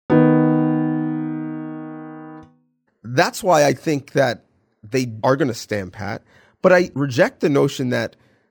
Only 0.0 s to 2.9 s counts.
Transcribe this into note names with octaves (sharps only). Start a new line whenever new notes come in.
D#3 B3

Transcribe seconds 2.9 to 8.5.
That's why I think that they are going to stand pat. But I reject the notion that,